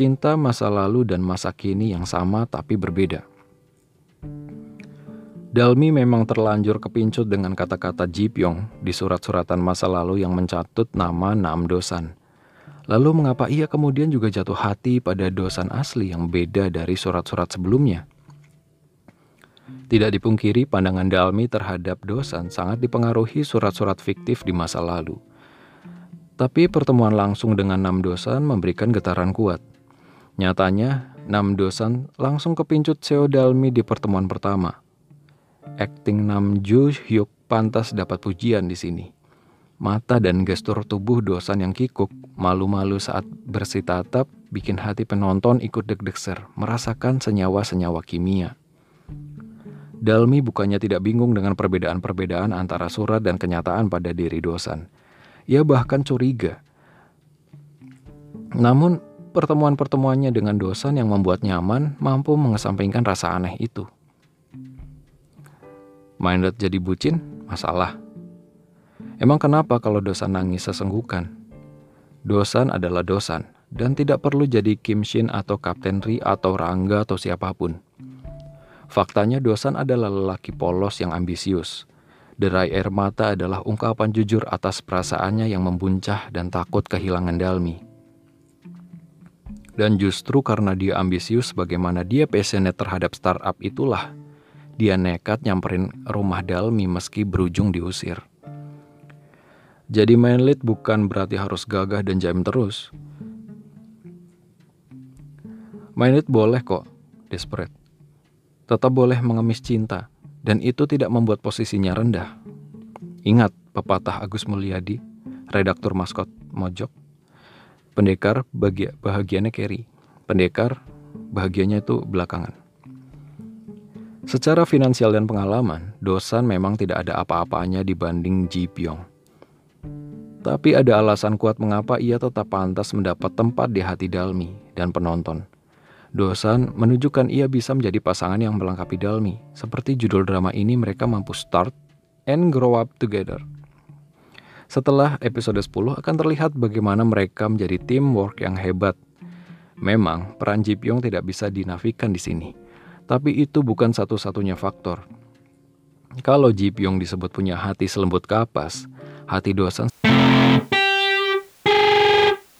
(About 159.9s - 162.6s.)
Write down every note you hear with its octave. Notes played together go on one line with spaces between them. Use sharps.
C3 A3
G4
G4 G#4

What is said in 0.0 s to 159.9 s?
cinta masa lalu dan masa kini yang sama tapi berbeda. Dalmi memang terlanjur kepincut dengan kata-kata Jipyong di surat-suratan masa lalu yang mencatut nama Nam Dosan. Lalu mengapa ia kemudian juga jatuh hati pada dosan asli yang beda dari surat-surat sebelumnya? Tidak dipungkiri pandangan Dalmi terhadap Dosan sangat dipengaruhi surat-surat fiktif di masa lalu. Tapi pertemuan langsung dengan Nam Dosan memberikan getaran kuat. Nyatanya, Nam Dosan langsung kepincut Seo Dalmi di pertemuan pertama. Acting Nam Ju Hyuk pantas dapat pujian di sini. Mata dan gestur tubuh Dosan yang kikuk, malu-malu saat bersih tatap, bikin hati penonton ikut deg-degser, merasakan senyawa-senyawa kimia. Dalmi bukannya tidak bingung dengan perbedaan-perbedaan antara surat dan kenyataan pada diri Dosan. Ia bahkan curiga. Namun, pertemuan-pertemuannya dengan Dosan yang membuat nyaman mampu mengesampingkan rasa aneh itu. Minded jadi bucin? Masalah. Emang kenapa kalau Dosan nangis sesenggukan? Dosan adalah Dosan, dan tidak perlu jadi Kim Shin atau Kapten Ri atau Rangga atau siapa pun. Faktanya Dosan adalah lelaki polos yang ambisius. Derai air mata adalah ungkapan jujur atas perasaannya yang membuncah dan takut kehilangan Dalmi. Dan justru karena dia ambisius bagaimana dia passionate terhadap startup itulah, dia nekat nyamperin rumah Dalmi meski berujung diusir. Jadi main lead bukan berarti harus gagah dan jaim terus. Main lead boleh kok, desperate tetap boleh mengemis cinta, dan itu tidak membuat posisinya rendah. Ingat pepatah Agus Mulyadi, redaktur maskot Mojok, pendekar bahagia, bahagianya carry, pendekar bahagianya itu belakangan. Secara finansial dan pengalaman, Dosan memang tidak ada apa-apanya dibanding Ji Pyong. Tapi ada alasan kuat mengapa ia tetap pantas mendapat tempat di hati Dalmi dan penonton. Dosan menunjukkan ia bisa menjadi pasangan yang melengkapi Dalmi. Seperti judul drama ini mereka mampu start and grow up together. Setelah episode 10 akan terlihat bagaimana mereka menjadi teamwork yang hebat. Memang peran Ji Pyong tidak bisa dinafikan di sini. Tapi itu bukan satu-satunya faktor. Kalau Ji Pyong disebut punya hati selembut kapas, hati Dosan